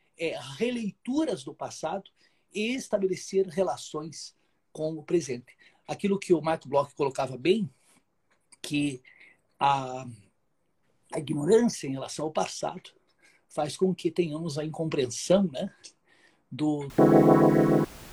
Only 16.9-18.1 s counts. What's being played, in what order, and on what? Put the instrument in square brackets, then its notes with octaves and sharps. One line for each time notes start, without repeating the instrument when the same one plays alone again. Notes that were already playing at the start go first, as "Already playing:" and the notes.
[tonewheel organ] D3 E3 G#3 C4 E4 F#4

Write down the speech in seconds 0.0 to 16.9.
é, releituras do passado e estabelecer relações com o presente. Aquilo que o Marco Bloch colocava bem, que a, a ignorância em relação ao passado faz com que tenhamos a incompreensão né, do,